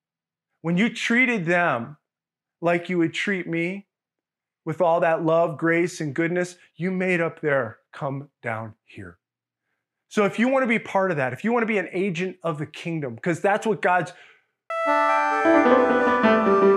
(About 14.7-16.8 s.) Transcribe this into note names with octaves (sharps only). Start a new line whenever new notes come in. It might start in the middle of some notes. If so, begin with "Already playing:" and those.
Already playing: E5
D4
G5
A4
E4
D4 G4
B3
C4
B4
B3
D5
B3
A3 G4
G3 G4
G3